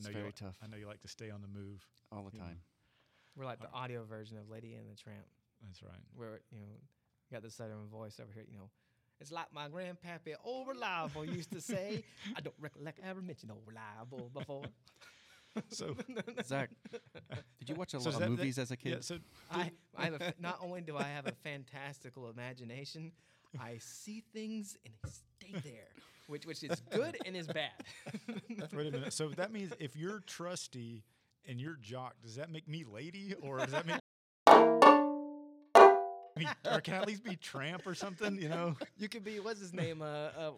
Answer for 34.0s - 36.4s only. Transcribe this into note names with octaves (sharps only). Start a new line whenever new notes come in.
E3 G3 A#3
D4 C#5
G4 B4 F5